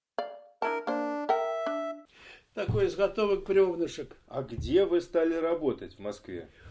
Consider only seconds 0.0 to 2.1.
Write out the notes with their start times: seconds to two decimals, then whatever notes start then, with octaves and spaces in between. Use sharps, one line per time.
0.18 D5 F5
0.62 D4 E4 A#4 A5
0.87 A#3 D4 C5
1.29 A#4 E5 G5
1.66 D4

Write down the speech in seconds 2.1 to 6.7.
Такой изготовок бревнышек. А где вы стали работать в Москве?